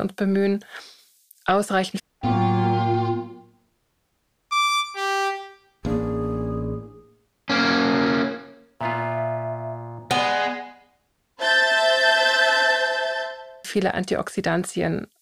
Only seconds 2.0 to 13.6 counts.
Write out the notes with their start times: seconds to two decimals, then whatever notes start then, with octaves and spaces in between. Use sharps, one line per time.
2.24 A2 F#3 A#3 B3 F4 G5
4.52 D6
4.96 G4
5.85 A1 A#3 D4 G#4
7.50 A#3 C#4
8.81 A#2 B3 F4 E5
10.11 G#3 B3 D5
11.40 C5 E5 A5 G6 A6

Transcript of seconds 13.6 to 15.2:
viele Antioxidantien